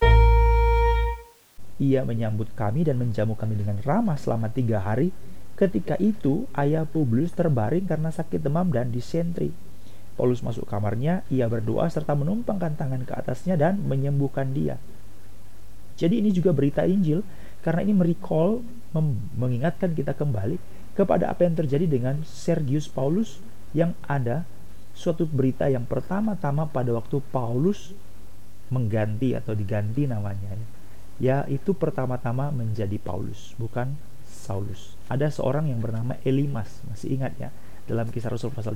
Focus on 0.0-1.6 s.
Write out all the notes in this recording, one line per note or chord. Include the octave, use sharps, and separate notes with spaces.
A1 A#4